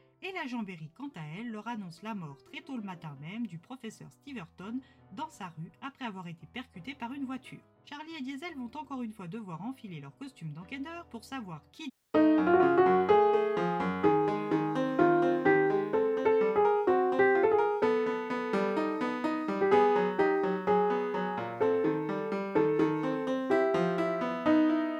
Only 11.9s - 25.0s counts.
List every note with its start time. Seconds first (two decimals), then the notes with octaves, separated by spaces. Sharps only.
12.14 A3 D#4
12.38 F#2
12.47 F4
12.53 F#4
12.60 C#3 F4
12.78 F#4
12.86 F#2
13.09 A3 G#4
13.33 A3
13.57 F3
13.80 F#2
14.03 D#3 G#4
14.28 G#3
14.51 D#3
14.75 C4
14.99 D#3 F4
15.22 C4
15.45 D#3 G4
15.70 G#3
15.93 C4 A4
16.17 C4
16.25 A4
16.41 G3
16.56 G#4
16.65 A#4
16.87 C4 F#4
17.12 C4
17.19 G4
17.35 F4
17.43 A4
17.51 G#4
17.58 A#4
17.82 B3 A4
18.06 B3
18.30 B3
18.53 G3
18.77 D#4
19.01 B3
19.24 D#4
19.48 G3
19.61 G4
19.71 B3 G#4
19.96 F#3
20.19 D#4 G4
20.43 F#3
20.67 F#3 G#4
20.90 B3
21.14 F#3
21.37 A#2
21.61 C4 A4
21.84 D#3
22.09 G3
22.32 G3
22.55 D#3 A4
22.79 D#3
23.03 C4
23.27 C4
23.50 E4 G4
23.74 F3
23.98 E4
24.21 B3
24.46 B3 D#4
24.69 E4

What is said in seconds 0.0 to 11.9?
et l'agent Berry, quant à elle, leur annonce la mort très tôt le matin même du professeur Steverton dans sa rue après avoir été percuté par une voiture. Charlie et Diesel vont encore une fois devoir enfiler leur costume d'enquêteur pour savoir qui